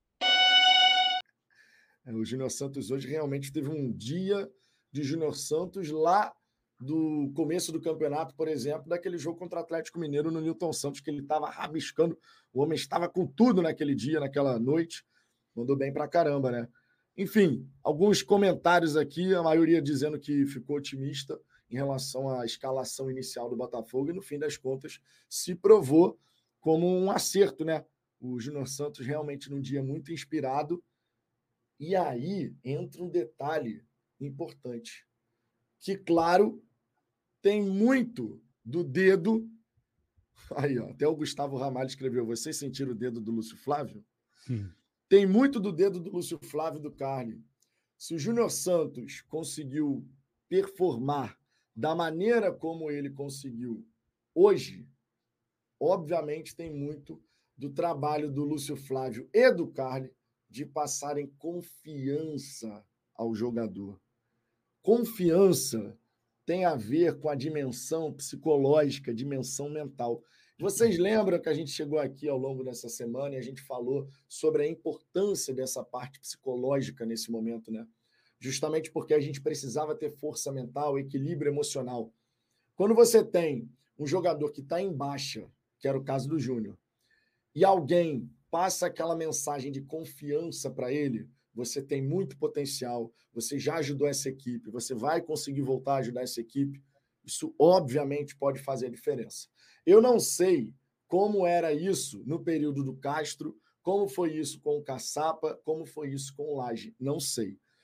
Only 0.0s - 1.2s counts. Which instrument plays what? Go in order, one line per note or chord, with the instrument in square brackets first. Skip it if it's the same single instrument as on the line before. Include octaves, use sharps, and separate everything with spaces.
[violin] F#5